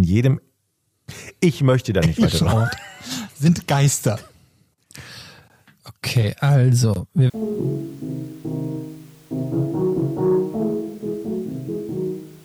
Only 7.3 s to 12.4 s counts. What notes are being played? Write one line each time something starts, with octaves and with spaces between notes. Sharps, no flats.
A3
G#3
F#3
C#3 E3
C3 D#3
C3 D#3
C3 D#3
C#3 E3
D#3 F#3
C#3 E3
D#3 F#3
A3
E3 G#3
E3 G#3
F#3 A3
C3 D#3
E3 G#3
D#3 F#3